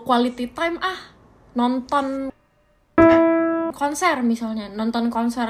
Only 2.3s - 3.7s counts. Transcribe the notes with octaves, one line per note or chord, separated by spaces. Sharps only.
E4